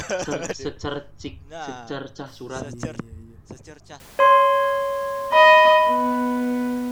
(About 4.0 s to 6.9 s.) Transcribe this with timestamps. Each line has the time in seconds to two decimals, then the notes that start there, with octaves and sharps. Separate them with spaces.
4.19 C#5 C6
5.32 D#5 B5
5.89 B3